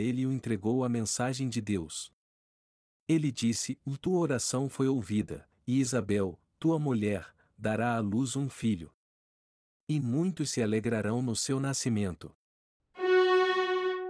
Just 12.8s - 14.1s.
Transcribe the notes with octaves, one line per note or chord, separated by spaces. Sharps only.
F#4